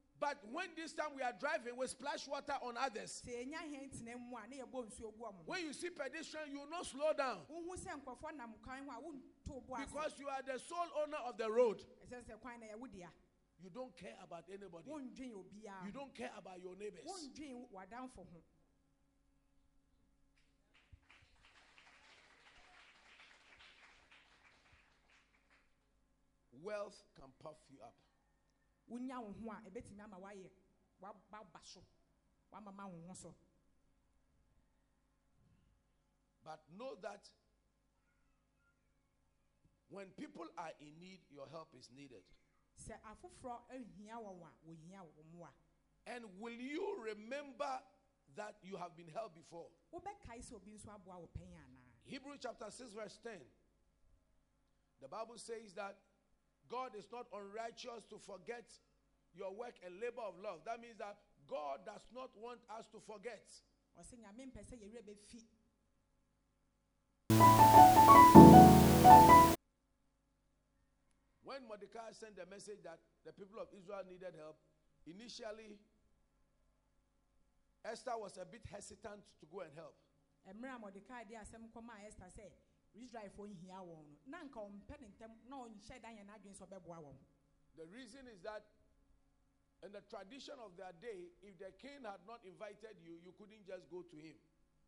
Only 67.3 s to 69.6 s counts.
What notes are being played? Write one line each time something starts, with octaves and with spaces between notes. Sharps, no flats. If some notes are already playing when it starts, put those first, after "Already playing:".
Already playing: A2 A3
B5
A5
A5
F#5
A5
C#6
B5
E2 C#3 F#3 A3 A5
F#5
F#5
A5
B5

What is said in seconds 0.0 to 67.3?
But when this time we are driving, we splash water on others. sɛ yɛnya hɛn tena mu a na yɛbɔ nsuo gu ɔmo ho When you see pedestrian, you will not slow down. Wohu sɛ nkurɔfoɔ nam kwan ho a wonto bo ase because you are the sole owner of the road. Ɛsɛ sɛ kwan na yɛwo dea You don't care about anybody. You don't care about your neighbors. wondwen w'adamfo ho Wealth can puff you up. wonya wo ho a ɛbɛtumi ama woayɛ waba so wamama wo ho so But know that when people are in need, your help is needed. Sɛ afoforɔ ahia wɔn a wɔhia wo mmoa And will you remember that you have been helped before? wobɛkae sɛ obi nso aboa wo pɛn anaa Hebrews chapter 6, verse 10. The Bible says that God is not unrighteous to forget your work and labor of love. That means that God does not want us to forget. ɔsɛ nyame mpɛ sɛ yɛwerɛ bɛfi